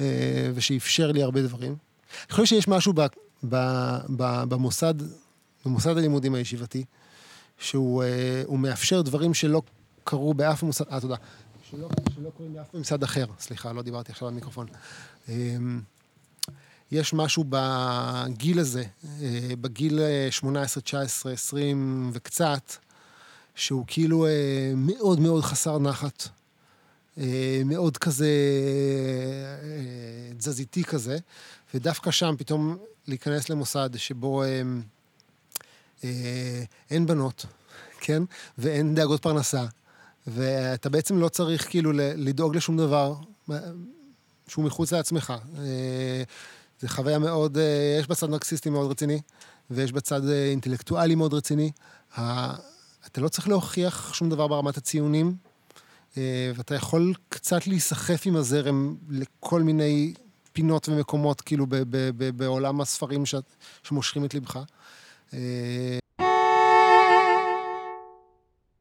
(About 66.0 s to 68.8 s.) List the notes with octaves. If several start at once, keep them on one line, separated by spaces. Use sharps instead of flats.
F#4 A4